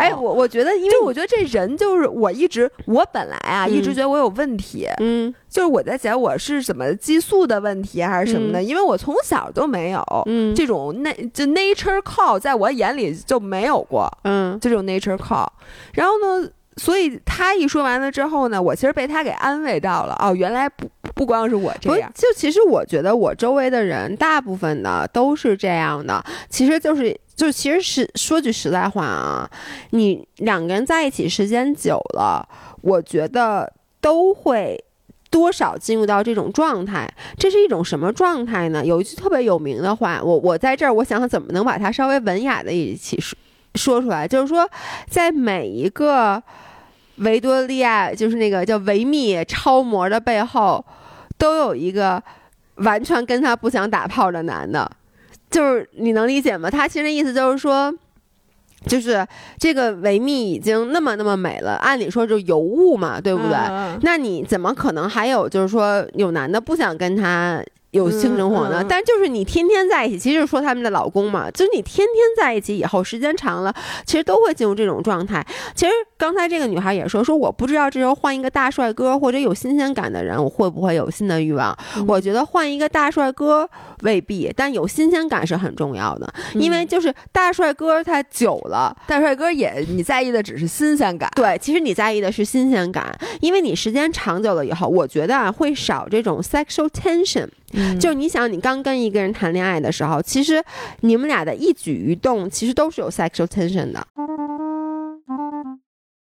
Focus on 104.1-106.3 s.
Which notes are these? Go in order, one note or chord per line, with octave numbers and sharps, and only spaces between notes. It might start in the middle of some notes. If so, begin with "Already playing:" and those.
D4
D#4
D4
D4
D#4
C4
D4
D4
C4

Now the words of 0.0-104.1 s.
哎，我我觉得，因为我觉得这人就是我一直，我本来啊一直觉得我有问题，嗯，就是我在想我是什么激素的问题还是什么的，因为我从小都没有，嗯，这种那就 nature call 在我眼里就没有过，嗯，这种 nature call。然后呢，所以他一说完了之后呢，我其实被他给安慰到了。哦，原来不。不光是我这样，就其实我觉得我周围的人大部分的都是这样的。其实就是，就其实是说句实在话啊，你两个人在一起时间久了，我觉得都会多少进入到这种状态。这是一种什么状态呢？有一句特别有名的话，我我在这儿，我想想怎么能把它稍微文雅的一起说说出来，就是说，在每一个维多利亚，就是那个叫维密超模的背后。都有一个完全跟他不想打炮的男的，就是你能理解吗？他其实意思就是说，就是这个维密已经那么那么美了，按理说就尤物嘛，对不对？那你怎么可能还有就是说有男的不想跟他有性生活呢？嗯嗯但就是你天天在一起，其实就是说他们的老公嘛，就是你天天在一起以后，时间长了，其实都会进入这种状态。其实刚才这个女孩也说，说我不知道这时候换一个大帅哥或者有新鲜感的人，我会不会有新的欲望？嗯我觉得换一个大帅哥未必，但有新鲜感是很重要的，因为就是大帅哥他久了。大帅哥也你在意的只是新鲜感，对，其实你在意的是新鲜感，因为你时间长久了以后，我觉得啊会少这种 sexual tension。嗯就是你想，你刚跟一个人谈恋爱的时候，其实 你们俩的一举一动其实都是有 sexual tension 的。